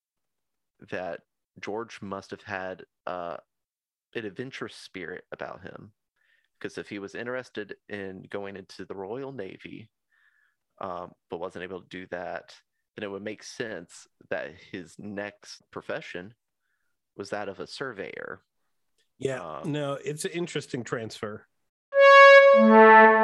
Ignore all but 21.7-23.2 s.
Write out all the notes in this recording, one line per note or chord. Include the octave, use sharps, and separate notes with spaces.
C#5
A3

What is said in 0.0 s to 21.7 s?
that George must have had uh, an adventurous spirit about him. Because if he was interested in going into the Royal Navy, um, but wasn't able to do that, then it would make sense that his next profession was that of a surveyor. Yeah, um, no, it's an interesting transfer.